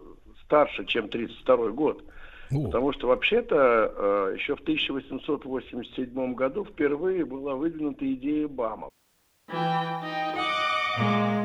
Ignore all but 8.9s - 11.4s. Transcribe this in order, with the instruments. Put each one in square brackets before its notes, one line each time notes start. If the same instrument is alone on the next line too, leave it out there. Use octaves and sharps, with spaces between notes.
[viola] E3 G5
D#4 G5
[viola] D#5 D6 [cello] F#5
[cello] A#2 G#3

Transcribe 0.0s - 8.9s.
старше, чем 32 год. Потому что вообще-то э, еще в 1887 году впервые была выдвинута идея БАМа.